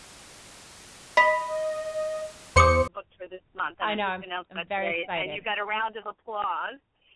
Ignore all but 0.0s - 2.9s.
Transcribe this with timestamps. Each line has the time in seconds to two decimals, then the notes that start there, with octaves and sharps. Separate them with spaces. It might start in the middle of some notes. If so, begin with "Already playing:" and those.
1.17 D#5 B5 B6
2.56 E2 C5 C6 D6 D#6 C#7